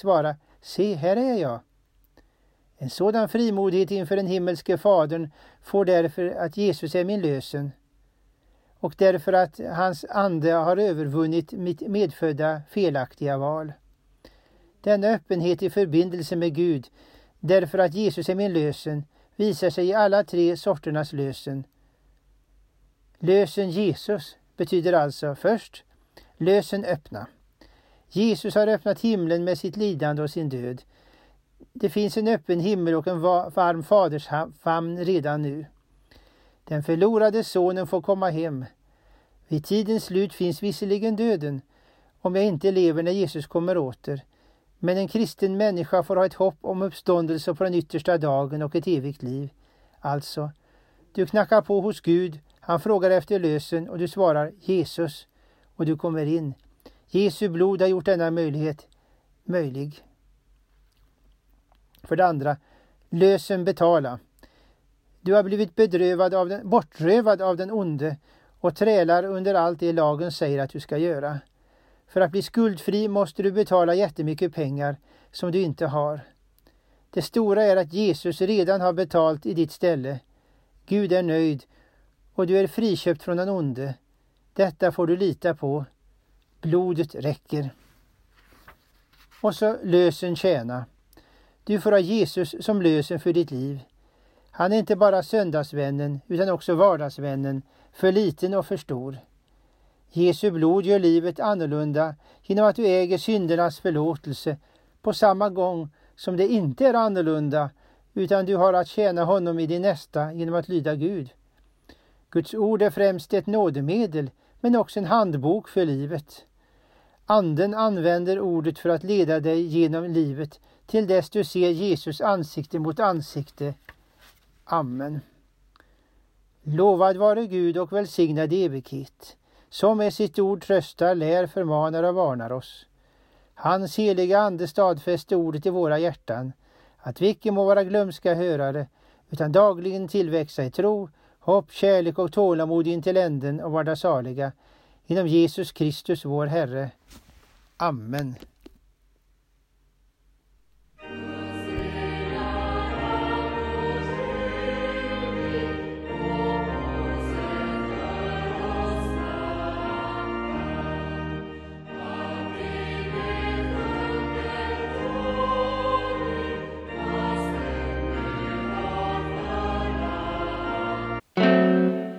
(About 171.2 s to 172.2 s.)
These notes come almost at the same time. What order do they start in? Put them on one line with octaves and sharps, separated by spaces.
F#3 A3 C4